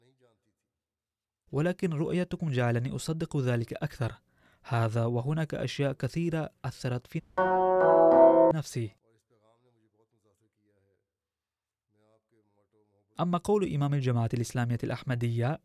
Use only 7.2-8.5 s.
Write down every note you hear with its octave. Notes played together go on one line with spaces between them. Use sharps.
F#3
E3
C3